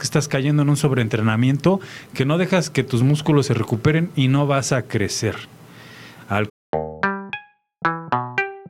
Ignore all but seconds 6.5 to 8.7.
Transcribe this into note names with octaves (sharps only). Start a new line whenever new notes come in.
D#2
G3
G#5
E3
B2
G4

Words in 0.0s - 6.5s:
que estás cayendo en un sobreentrenamiento, que no dejas que tus músculos se recuperen y no vas a crecer. Al